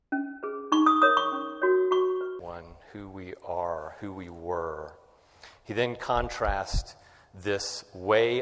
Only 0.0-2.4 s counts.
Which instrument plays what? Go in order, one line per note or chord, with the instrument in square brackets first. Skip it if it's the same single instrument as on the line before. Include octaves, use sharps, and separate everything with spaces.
[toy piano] C#4
G#4 B4
D#4 C#6
D#6
A#4 C#5 D#6
C#6
C#4
F#4 A#4 C#5
F#4 C#6
B4